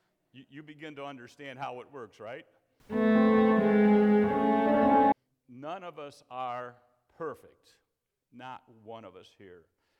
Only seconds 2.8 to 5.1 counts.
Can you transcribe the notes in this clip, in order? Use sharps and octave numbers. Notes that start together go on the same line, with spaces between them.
A3 B3
C4
C4
G#3
A3 C#4
D4
C#4
C4
C#4